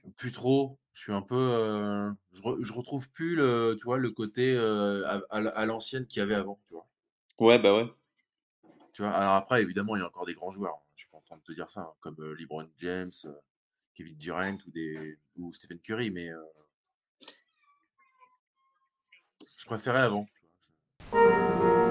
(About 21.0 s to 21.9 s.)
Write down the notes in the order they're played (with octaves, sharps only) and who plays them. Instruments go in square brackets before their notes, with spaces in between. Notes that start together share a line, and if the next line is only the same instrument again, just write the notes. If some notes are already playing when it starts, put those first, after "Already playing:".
[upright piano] G#3 [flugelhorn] A#4
[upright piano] F#3
F#3
F3
[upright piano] F#3 [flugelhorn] A#4
[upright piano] A#3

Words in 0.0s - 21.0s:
Plus trop. Je suis un peu. Euh, je, retrouve plus le, tu vois, le côté à, l'ancienne qu'il y avait avant, tu vois. Ouais, bah ouais. Tu vois, alors après, évidemment, il y a encore des grands joueurs. Train de te dire ça, hein, comme euh, LeBron James, euh, Kevin Durant ou, des, ou Stephen Curry, mais euh, je préférais avant.